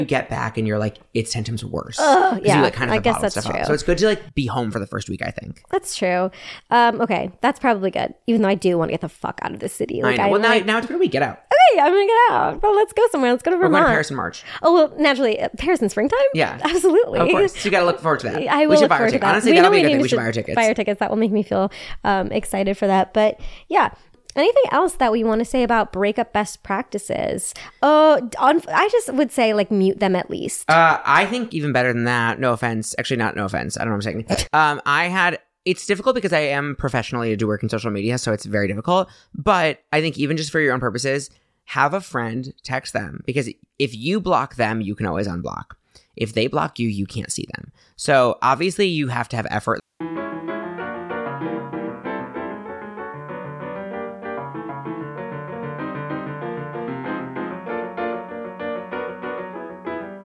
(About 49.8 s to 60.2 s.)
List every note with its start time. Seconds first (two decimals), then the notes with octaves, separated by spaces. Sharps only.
50.00 E3
50.16 G#3 C#4 E4
50.32 E3
50.48 G#3 C#4 E4
50.62 F3
50.78 A#3 D4 F#4 A#4
50.94 F3
51.09 A#3 D4 F#4 A#4
51.26 C#3
51.41 E3 G3 A#3
51.56 C#3
51.73 E3 G3 A#3
51.87 B2
52.03 G3 C4 E4 A4
52.19 B2
52.34 G3 C4 E4 A4
52.50 G#3
52.66 C#4 F#4 A4
52.82 G#3
52.97 C#4 F#4 A4
53.14 D3
53.29 F#3 B3 D4
53.44 D3
53.60 F#3 B3 D4
53.75 G3
53.91 A#3 D4 G4
54.07 G3
54.22 A#3 D4 G4
54.37 C#3
54.54 E3 A3
54.69 C#3
54.85 E3 A3
55.01 D3
55.16 F#3 A#3
55.31 D3
55.48 F#3 A#3
55.63 D3
55.78 G3 C4 D#4
55.95 D3
56.10 G3 C4 D#4
56.26 D3
56.41 F3 A#3
56.57 D3
56.73 F3 A#3
56.88 C3
57.04 F3 G#3 C4 D#4
57.19 C3
57.36 F3 G#3 C4 D#4
57.51 F#3
57.66 A#3 D4 F4 A4
57.82 F#3
57.97 A#3 D4 F4 A4
58.13 F#3
58.28 A#3 D4
58.44 F#3
58.59 A#3 D4
58.75 F#3
58.91 B3 D4 F#4 A#4
59.07 F#3
59.22 B3 D4 F#4 A#4
59.37 F#3
59.53 B3 E4 G#4
59.69 F#3
59.85 B3 E4 G#4
60.00 G3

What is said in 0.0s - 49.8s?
you get back and you're like, it's ten times worse. Ugh, yeah, you like kind of I guess that's stuff up. true. So it's good to like be home for the first week. I think. That's true. Um, okay, that's probably good. Even though I do want to get the fuck out of the city. Like I know. I'm well, now, like, now it's a week. Get out. okay, I'm gonna get out. Well, let's go somewhere. Let's go to Vermont. We're going to Paris in March. Oh well, naturally, uh, Paris in springtime. Yeah. absolutely. Of course. So you got to look forward to that. I will we should look buy our tickets. Honestly, We that'll be a good thing. to We should buy our tickets. Buy our tickets. That will make me feel um, excited for that. But yeah. Anything else that we want to say about breakup best practices? Oh, on, I just would say like mute them at least. Uh, I think even better than that. No offense. Actually, not no offense. I don't know what I'm saying. Um, I had. It's difficult because I am professionally to do work in social media, so it's very difficult. But I think even just for your own purposes, have a friend text them because if you block them, you can always unblock. If they block you, you can't see them. So obviously, you have to have effort.